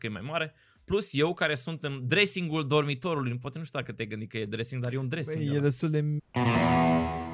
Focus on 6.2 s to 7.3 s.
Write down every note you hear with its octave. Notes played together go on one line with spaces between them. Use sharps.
B2
A#2
E2